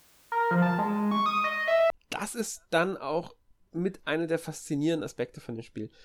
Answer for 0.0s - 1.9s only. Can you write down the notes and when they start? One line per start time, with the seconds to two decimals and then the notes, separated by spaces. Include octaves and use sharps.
0.32 A#4
0.51 F3
0.62 A5
0.78 G#3
1.11 C#6
1.26 D#6
1.44 D#5
1.68 E5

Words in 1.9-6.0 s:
das ist dann auch mit einer der faszinierenden Aspekte von dem Spiel.